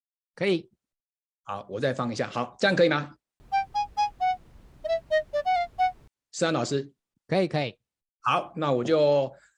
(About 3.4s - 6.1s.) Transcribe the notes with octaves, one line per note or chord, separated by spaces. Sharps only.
G5
G#5
G#5
F#5
D#5
E5
D#5
D5
F#5
F5
F#5